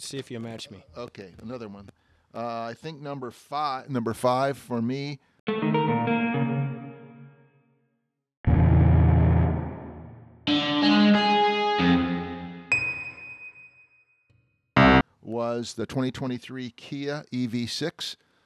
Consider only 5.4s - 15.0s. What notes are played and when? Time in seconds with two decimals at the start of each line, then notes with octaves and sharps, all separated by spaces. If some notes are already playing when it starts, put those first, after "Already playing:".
5.48 A3
5.62 D#3
5.74 A#4
5.88 A#2
6.07 A#3
6.34 C#3
8.47 E2 A#2 C#3
10.48 D3
10.82 G#3
11.15 G#4
11.79 F2
12.72 D#7
14.76 C2